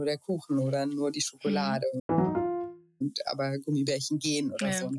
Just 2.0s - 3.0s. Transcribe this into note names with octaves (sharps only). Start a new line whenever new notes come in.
E3
F#3
D#4
F4